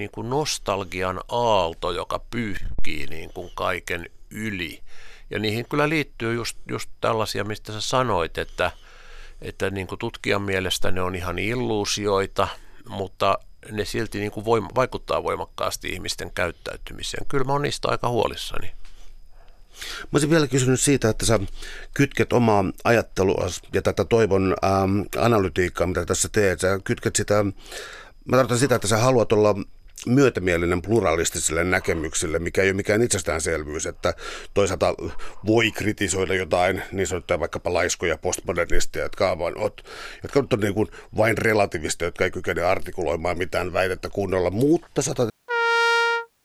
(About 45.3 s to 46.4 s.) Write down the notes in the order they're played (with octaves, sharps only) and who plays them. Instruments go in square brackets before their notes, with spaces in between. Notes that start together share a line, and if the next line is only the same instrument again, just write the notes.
[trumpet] A#4